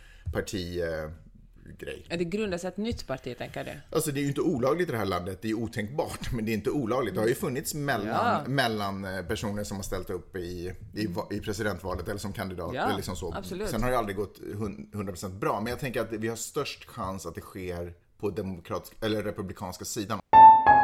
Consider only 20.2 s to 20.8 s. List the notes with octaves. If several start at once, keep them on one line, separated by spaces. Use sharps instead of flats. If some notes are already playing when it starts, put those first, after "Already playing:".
A5
G#5